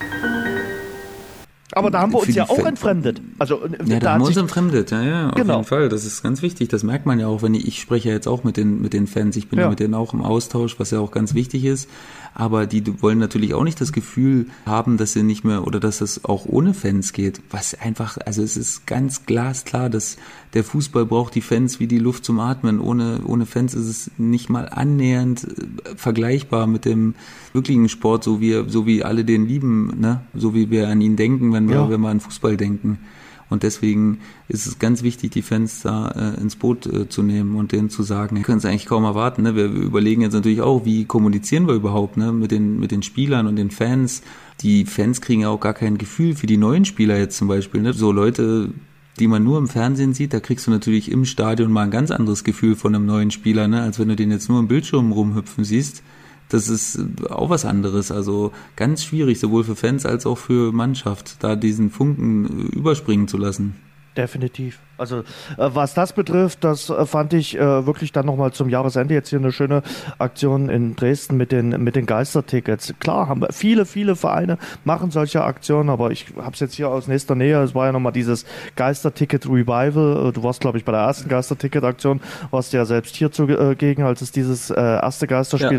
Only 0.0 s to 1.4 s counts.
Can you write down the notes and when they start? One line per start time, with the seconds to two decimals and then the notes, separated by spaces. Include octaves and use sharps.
0.01 G2 A#6
0.12 G6
0.23 A#3 F#6
0.34 G6
0.45 G3 A#6
0.56 A#6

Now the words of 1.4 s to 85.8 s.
Aber da haben wir uns ja auch entfremdet. Also äh, Ja, da, haben wir uns entfremdet, ja, ja, auf Genau. jeden Fall. Das ist ganz wichtig. Das merkt man ja auch, wenn ich, ich spreche ja jetzt auch mit den, mit den Fans. Ich bin ja. Ja. mit denen auch im Austausch, was ja auch ganz wichtig ist. Aber die wollen natürlich auch nicht das Gefühl haben, dass sie nicht mehr oder dass es auch ohne Fans geht. Was einfach, also es ist ganz glasklar, dass der Fußball braucht die Fans wie die Luft zum Atmen. Ohne, ohne Fans ist es nicht mal annähernd äh, vergleichbar mit dem wirklichen Sport, so wie, so wie alle den lieben, ne? So wie wir an ihn denken, wenn wir, Ja. wenn wir an Fußball denken. Und deswegen ist es ganz wichtig, die Fans da äh, ins Boot äh, zu nehmen und denen zu sagen, wir können es eigentlich kaum erwarten. Ne? Wir überlegen jetzt natürlich auch, wie kommunizieren wir überhaupt ne? mit, den, mit den Spielern und den Fans. Die Fans kriegen ja auch gar kein Gefühl für die neuen Spieler jetzt zum Beispiel. Ne? So Leute, die man nur im Fernsehen sieht, da kriegst du natürlich im Stadion mal ein ganz anderes Gefühl von einem neuen Spieler, ne? als wenn du den jetzt nur im Bildschirm rumhüpfen siehst. Das ist auch was anderes. Also ganz schwierig, sowohl für Fans als auch für Mannschaft, da diesen Funken äh, überspringen zu lassen. Definitiv. Also äh, was das betrifft, das äh, fand ich äh, wirklich dann nochmal zum Jahresende jetzt hier eine schöne Aktion in Dresden mit den mit den Geistertickets. Klar, haben wir viele, viele Vereine machen solche Aktionen, aber ich habe es jetzt hier aus nächster Nähe. Es war ja nochmal dieses Geisterticket Revival. Äh, Du warst, glaube ich, bei der ersten Geisterticket-Aktion, warst ja selbst hier zugegen, als es dieses äh, erste Geisterspiel Ja.